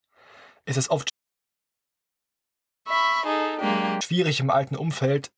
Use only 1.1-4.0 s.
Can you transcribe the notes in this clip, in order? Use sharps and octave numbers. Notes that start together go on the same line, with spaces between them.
E5 B5 C#6
D#4 G#4 A4
F#3 G#3 A#3 D4 G4